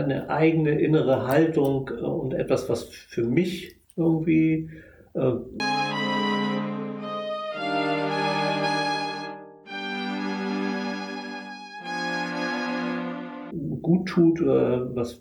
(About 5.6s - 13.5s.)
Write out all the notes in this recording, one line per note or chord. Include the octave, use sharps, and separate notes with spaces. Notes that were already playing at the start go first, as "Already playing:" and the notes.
Already playing: D3 G#3 C4 G#5
B5
D#5
D#3 G3 D4 F5
G#5
G#5
G3 B3 D4 G5
G#5
F3 B3 D4 G#5
G#5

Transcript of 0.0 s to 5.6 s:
eine eigene innere Haltung äh, und etwas, was für mich irgendwie äh,